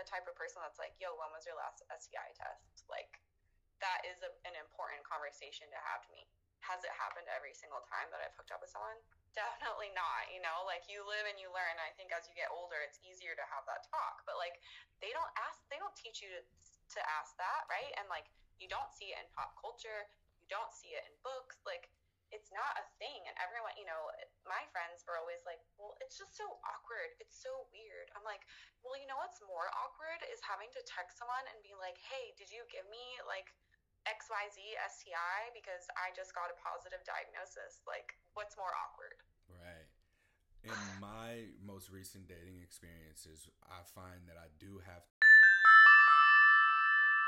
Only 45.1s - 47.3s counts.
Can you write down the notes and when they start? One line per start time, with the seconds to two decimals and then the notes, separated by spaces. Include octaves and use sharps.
45.22 A6
45.43 G6
45.65 E6
45.86 D6
46.08 E6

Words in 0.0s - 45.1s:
type of person that's like, yo, when was your last STI test? Like, that is a, an important conversation to have to me. Has it happened every single time that I've hooked up with someone? Definitely not. You know, like you live and you learn. I think as you get older, it's easier to have that talk. But like, they don't ask, they don't teach you to to ask that, right? And like, you don't see it in pop culture. You don't see it in books. Like, it's not a thing. And everyone, you know, my friends were always like, well, it's just so awkward. It's so weird. I'm like, well, you know what's more awkward is having to text someone and be like, hey, did you give me like XYZ STI because I just got a positive diagnosis. Like, what's more awkward? Right. In my most recent dating experiences, I find that I do have